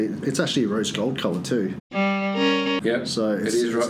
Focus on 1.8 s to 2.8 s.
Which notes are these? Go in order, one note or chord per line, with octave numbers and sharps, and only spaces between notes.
G3
C#4 A#4